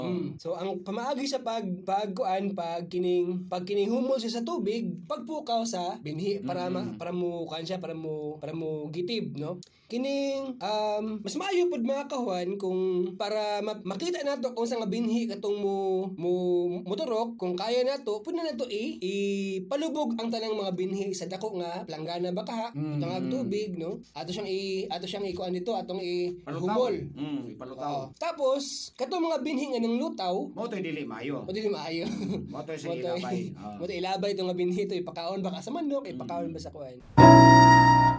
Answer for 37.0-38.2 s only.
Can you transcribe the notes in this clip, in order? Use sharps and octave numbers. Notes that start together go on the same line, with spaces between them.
B1 C#4 E4 A#5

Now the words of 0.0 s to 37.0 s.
Mm. So ang pamaagi sa pag pagkuan pag kining pag kining humol siya sa tubig, pagpukaw sa binhi para ma, para mo kan siya para mo para mo gitib no. Kining um, mas maayo pud mga kahuan kung para ma- makita nato kung sa nga binhi katong mo mo motorok kung kaya nato pud na nato i ipalubog ang tanang mga binhi sa dako nga planggana baka Mm. tubig no? Ato siyang i ato siyang ikuan dito, atong i humol. Mm, Oo. Ipalutaw. Tapos, katong mga binhi nga ng lutaw, Mo to dili maayo. mo dili maayo. Mo to sa ilabay. Ah. mo to ilabay itong nga binhi to ipakaon baka sa manok, ipakaon ba sa kuan.